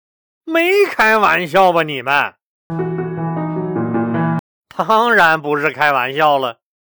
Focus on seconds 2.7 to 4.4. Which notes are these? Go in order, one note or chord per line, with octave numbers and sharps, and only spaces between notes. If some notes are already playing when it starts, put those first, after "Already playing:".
Already playing: E3
F#4
F#4
E3
D#4
F#3
A#2
A#2
E3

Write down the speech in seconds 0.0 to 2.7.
没开玩笑吧？你们